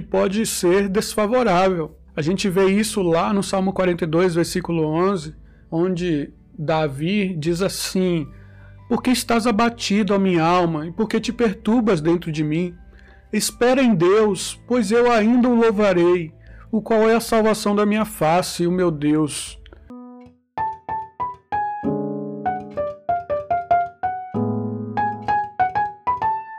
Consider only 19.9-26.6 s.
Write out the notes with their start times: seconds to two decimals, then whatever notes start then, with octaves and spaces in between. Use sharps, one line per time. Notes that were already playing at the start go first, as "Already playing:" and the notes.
Already playing: B3
20.58 A5
20.89 A5
21.20 B5
21.52 G#5
21.83 D3 G#3 C#4
22.46 F#5
22.77 D5
23.09 F5
23.30 D5
23.50 F5
23.71 F5
24.03 F#5
24.34 A2 G#3 B3
24.97 G#5
25.28 G#5
25.60 F#5
25.75 G#5
26.07 B5
26.22 A5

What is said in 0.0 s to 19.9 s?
pode ser desfavorável. A gente vê isso lá no Salmo 42, versículo 11, onde Davi diz assim: Por que estás abatido, a minha alma, e por que te perturbas dentro de mim? Espera em Deus, pois eu ainda o louvarei o qual é a salvação da minha face, o meu Deus.